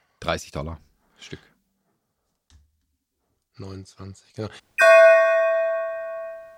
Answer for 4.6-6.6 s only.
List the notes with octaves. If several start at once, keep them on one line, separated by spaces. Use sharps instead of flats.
E5 C#6 F#6 G6 A#6 D#7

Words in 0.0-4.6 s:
30 Dollar Stück. 29, genau.